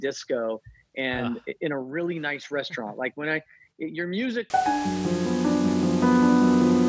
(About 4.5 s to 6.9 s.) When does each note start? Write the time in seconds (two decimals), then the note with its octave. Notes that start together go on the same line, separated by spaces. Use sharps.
4.54 F#5
4.66 D4 G#5
4.85 F#2
5.05 F3
5.25 B3
5.44 D4
5.64 F#2
5.83 F3
6.02 B3
6.22 D4
6.41 F#2
6.61 F3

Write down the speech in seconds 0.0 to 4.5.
disco and in a really nice restaurant. Like when I, your music,